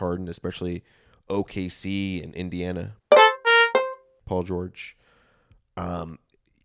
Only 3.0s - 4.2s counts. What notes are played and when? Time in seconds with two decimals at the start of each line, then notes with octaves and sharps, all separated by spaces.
3.12 D5
3.16 A4 C5
3.46 A#4
3.75 C5